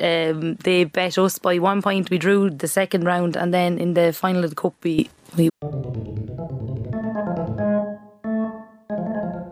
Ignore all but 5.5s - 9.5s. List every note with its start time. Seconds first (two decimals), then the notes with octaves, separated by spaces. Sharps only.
5.62 D3
5.73 C3
5.84 B2
5.94 A2
6.06 G#2
6.17 A2
6.28 B2
6.38 E3
6.50 C3
6.60 A2
6.68 C3
6.77 A2
6.85 B2
6.93 A3
7.04 A3
7.15 G#3
7.27 F3
7.37 E3
7.47 A2
7.58 G#3
8.24 A3
8.90 G#3
8.98 F3
9.06 A3
9.15 G#3
9.23 F3
9.34 F3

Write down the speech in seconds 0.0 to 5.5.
Um, they bet us by one point. We drew the second round, and then in the final of the cup, we we,